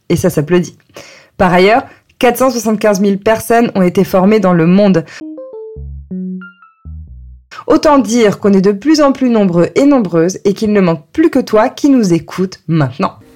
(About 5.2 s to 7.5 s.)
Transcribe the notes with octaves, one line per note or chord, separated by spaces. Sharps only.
D#4
C5
A4
C#2
F#3
F6
E6
D#2
B1